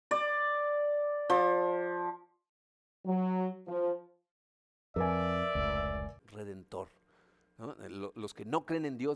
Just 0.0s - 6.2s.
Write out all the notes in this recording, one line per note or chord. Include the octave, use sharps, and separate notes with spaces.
D5
F3
F#3
F3
F2 A#4 B4 D5 E5 G#5
F1 C#2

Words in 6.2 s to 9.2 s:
redentor. Los que no creen en Dios